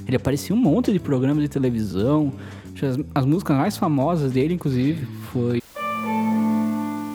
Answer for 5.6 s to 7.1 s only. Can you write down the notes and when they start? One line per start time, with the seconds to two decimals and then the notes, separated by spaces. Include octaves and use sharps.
5.76 A2 F3 A3 D5
6.06 A4
6.37 D4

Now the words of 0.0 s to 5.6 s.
Ele aparecia um monte de programas de televisão. As, as músicas mais famosas dele, inclusive, foi.